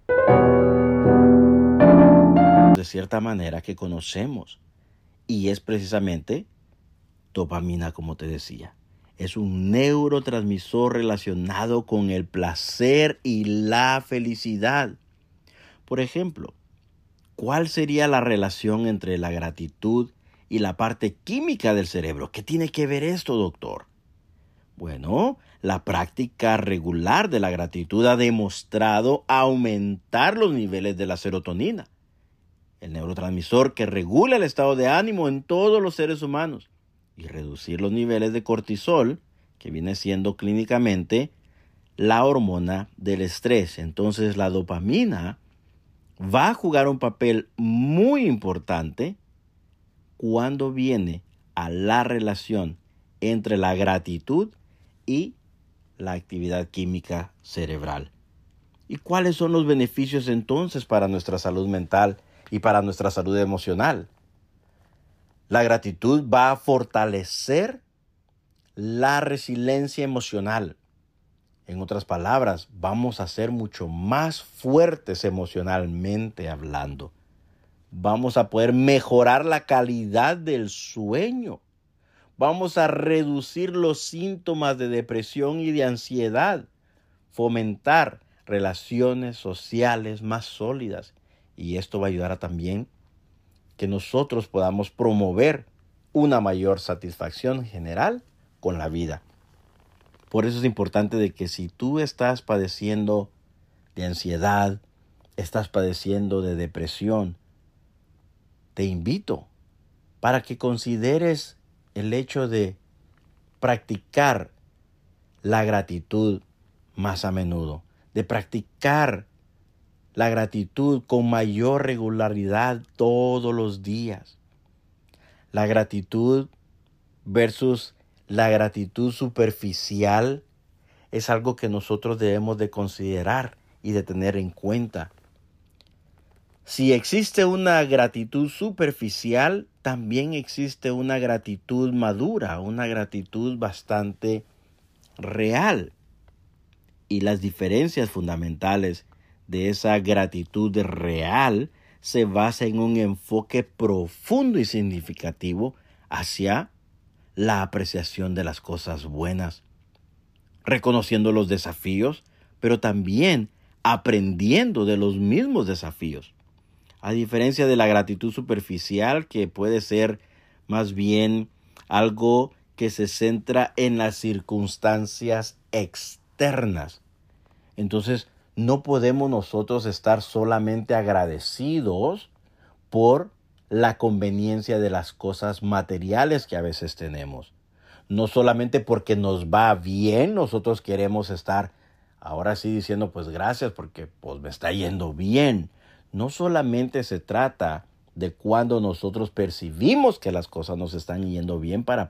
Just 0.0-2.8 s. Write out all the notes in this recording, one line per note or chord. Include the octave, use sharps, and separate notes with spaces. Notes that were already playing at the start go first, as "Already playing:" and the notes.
B4
C5
E2 B2 G3 B3 C#5
E2 B2 G3 B3
E2 C#3 F3 A3 D4 D5
D5
F5
C#3 F3 A3 D4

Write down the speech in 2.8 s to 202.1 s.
de cierta manera que conocemos y es precisamente dopamina como te decía. Es un neurotransmisor relacionado con el placer y la felicidad. Por ejemplo, ¿cuál sería la relación entre la gratitud y la parte química del cerebro? ¿Qué tiene que ver esto, doctor? Bueno, la práctica regular de la gratitud ha demostrado aumentar los niveles de la serotonina, el neurotransmisor que regula el estado de ánimo en todos los seres humanos, y reducir los niveles de cortisol, que viene siendo clínicamente la hormona del estrés. Entonces la dopamina va a jugar un papel muy importante cuando viene a la relación entre la gratitud y la actividad química cerebral. ¿Y cuáles son los beneficios entonces para nuestra salud mental y para nuestra salud emocional? La gratitud va a fortalecer la resiliencia emocional. En otras palabras, vamos a ser mucho más fuertes emocionalmente hablando. Vamos a poder mejorar la calidad del sueño Vamos a reducir los síntomas de depresión y de ansiedad, fomentar relaciones sociales más sólidas. Y esto va a ayudar a también que nosotros podamos promover una mayor satisfacción general con la vida. Por eso es importante de que si tú estás padeciendo de ansiedad, estás padeciendo de depresión, te invito para que consideres el hecho de practicar la gratitud más a menudo, de practicar la gratitud con mayor regularidad todos los días. La gratitud versus la gratitud superficial es algo que nosotros debemos de considerar y de tener en cuenta. Si existe una gratitud superficial, también existe una gratitud madura, una gratitud bastante real. Y las diferencias fundamentales de esa gratitud real se basa en un enfoque profundo y significativo hacia la apreciación de las cosas buenas, reconociendo los desafíos, pero también aprendiendo de los mismos desafíos. A diferencia de la gratitud superficial que puede ser más bien algo que se centra en las circunstancias externas. Entonces, no podemos nosotros estar solamente agradecidos por la conveniencia de las cosas materiales que a veces tenemos. No solamente porque nos va bien, nosotros queremos estar ahora sí diciendo pues gracias porque pues me está yendo bien. No solamente se trata de cuando nosotros percibimos que las cosas nos están yendo bien para